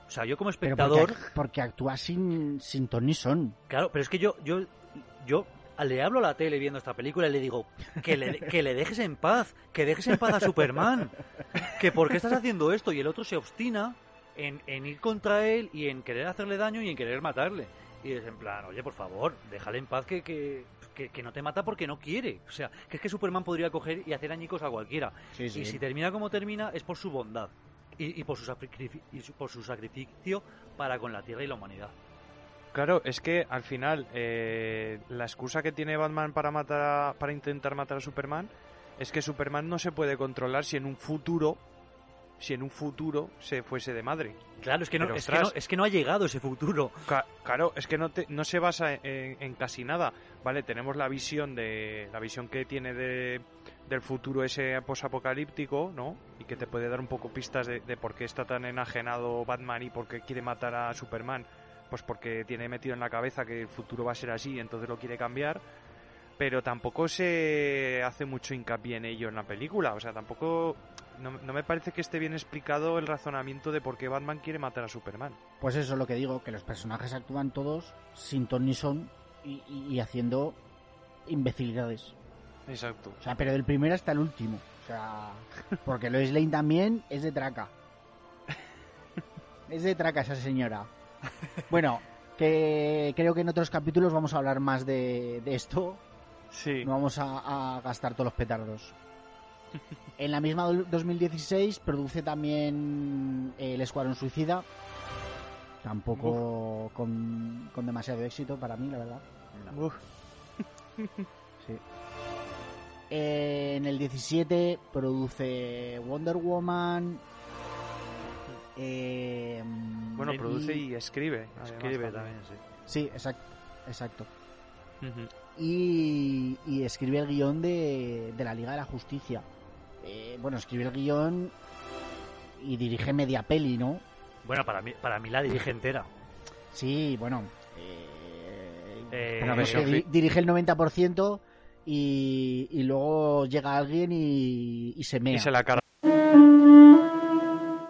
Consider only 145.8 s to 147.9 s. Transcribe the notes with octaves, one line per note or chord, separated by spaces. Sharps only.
D#4
D4
D4
E4